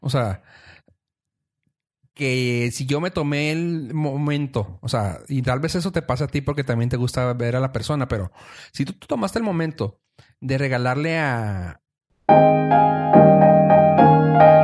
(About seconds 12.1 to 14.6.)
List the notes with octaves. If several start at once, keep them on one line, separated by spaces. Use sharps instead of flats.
D#3 G#3 C4 D#5 G5
F5 G#5
D#3 G3 A#3 C#4 D#5 G5
D#5 G5
D#5 G5
D#3 A#3 C#4 F5 G#5
F5
D#5 G5